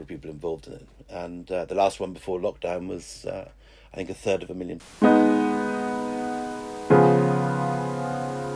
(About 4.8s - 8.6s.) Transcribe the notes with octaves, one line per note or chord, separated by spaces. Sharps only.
G#3 B3 D#4
C#3 F3 B3 F4 G#4